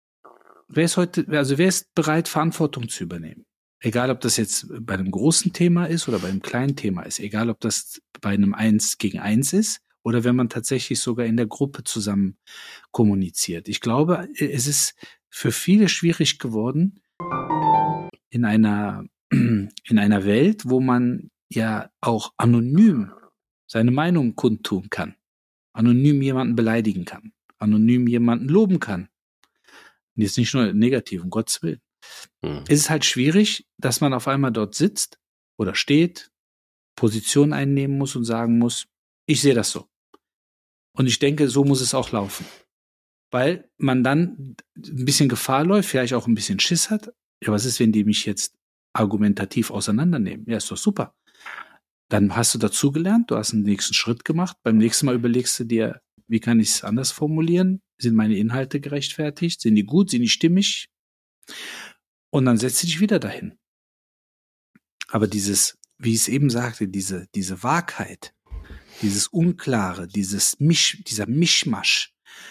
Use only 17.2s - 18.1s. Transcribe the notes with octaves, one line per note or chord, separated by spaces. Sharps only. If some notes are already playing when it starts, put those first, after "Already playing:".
Already playing: F3 C6
C3 D6
D#3 A#5
A5
G3
G5
F3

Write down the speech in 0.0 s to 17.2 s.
Wer ist heute, also wer ist bereit, Verantwortung zu übernehmen? egal ob das jetzt bei einem großen Thema ist oder bei einem kleinen Thema ist, egal ob das bei einem Eins gegen Eins ist oder wenn man tatsächlich sogar in der Gruppe zusammen kommuniziert. Ich glaube, es ist für viele schwierig geworden